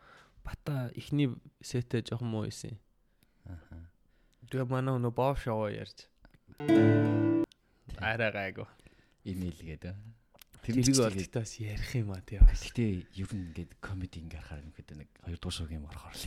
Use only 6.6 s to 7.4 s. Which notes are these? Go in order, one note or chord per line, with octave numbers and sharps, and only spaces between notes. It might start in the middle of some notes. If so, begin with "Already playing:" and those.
Already playing: D3
E4
A2 D4
E3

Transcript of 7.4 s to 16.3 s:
арай гайгүй. Имейл гэдэг. Тэрийг бол бас ярих юм а тий. бас. Гэхдээ ер нь ингээд комеди ингээд харахаар юм гэдэг нэг хоёр дахь шоугийн орохоор л